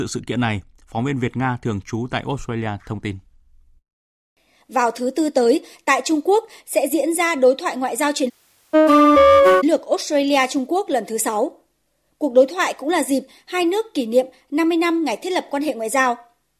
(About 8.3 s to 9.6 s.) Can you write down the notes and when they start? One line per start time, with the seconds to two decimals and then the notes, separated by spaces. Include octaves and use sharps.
8.74 D#4
8.88 D4 D6
9.16 C#5
9.44 F#4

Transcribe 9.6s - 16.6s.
lược Australia-Trung Quốc lần thứ 6. Cuộc đối thoại cũng là dịp hai nước kỷ niệm 50 năm ngày thiết lập quan hệ ngoại giao.